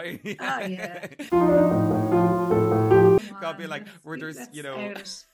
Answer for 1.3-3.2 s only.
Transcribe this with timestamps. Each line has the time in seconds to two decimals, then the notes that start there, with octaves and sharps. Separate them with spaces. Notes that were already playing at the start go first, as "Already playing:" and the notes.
1.32 F3 F4
1.41 D#4
1.48 D4
1.52 F3 D#4
1.71 A2
1.91 A2
2.11 F3 F4
2.32 F3
2.50 A2 A4
2.71 A2
2.90 F3 G4